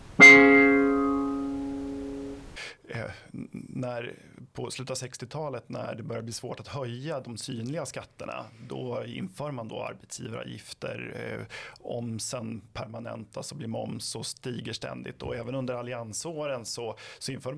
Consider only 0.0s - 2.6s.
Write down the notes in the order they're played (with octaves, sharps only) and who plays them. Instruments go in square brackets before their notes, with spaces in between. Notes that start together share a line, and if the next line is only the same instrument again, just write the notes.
[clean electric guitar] C#4 G#4 C5 F5